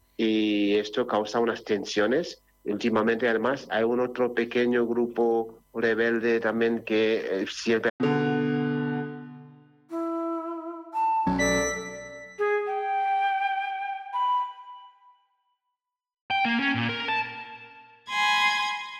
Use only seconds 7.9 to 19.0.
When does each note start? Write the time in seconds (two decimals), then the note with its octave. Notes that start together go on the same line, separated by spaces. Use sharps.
8.00 B2 D3
9.90 E4
10.94 A5
11.27 B1 F#3 C#4
11.39 A4 D5 B6
12.39 G#4
12.67 G5
14.13 B5
16.31 G5
16.45 A#3
16.60 C#4
16.75 A#2
16.89 A#4
17.08 A5
18.09 G#5 B5 C6 G#6 A#6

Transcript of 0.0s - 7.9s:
y esto causa unas tensiones. Últimamente, además, hay un otro pequeño grupo rebelde también que eh, siempre